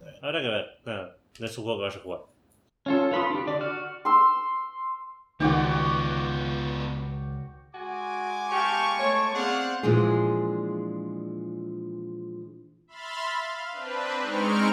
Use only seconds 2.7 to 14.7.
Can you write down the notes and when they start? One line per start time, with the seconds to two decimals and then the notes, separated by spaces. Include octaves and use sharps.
2.86 C#4 F4 A4
3.11 F4 B4 B5 C6 D#6
3.30 D4 G4
3.47 D3 D5 D6
3.61 F#4 F6
4.05 C6 E6
5.40 C#2 D#3 B3 F4 F#4 D5 F#5 G5
7.74 G#3 F#4 G#5 D6
8.52 G4 F5 A5 C#6
8.99 A3 C#5 A5
9.35 C4 G#4 C5 D5 F5 F#5
9.83 A#2 E3 F3 G#3 D4 G#4
12.87 E5 B5 C6 F6 A6
13.39 F5
13.72 C4 D4 B4
14.18 G#3 C4 D#4 C#6 F6 D7